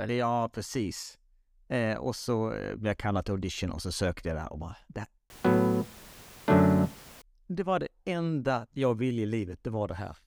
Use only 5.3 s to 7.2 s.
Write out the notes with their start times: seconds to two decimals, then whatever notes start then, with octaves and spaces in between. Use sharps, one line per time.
5.44 A2 F#3 B3
6.48 F#2 D3 F#3 A3 D4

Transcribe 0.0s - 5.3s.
Eller ja, precis. Eh, och så eh, blev jag kallad till audition och så sökte jag där och bara, det,